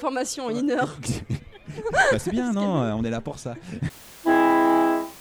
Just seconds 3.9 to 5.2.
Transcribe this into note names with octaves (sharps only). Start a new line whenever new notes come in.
E3 G#3 C4 E4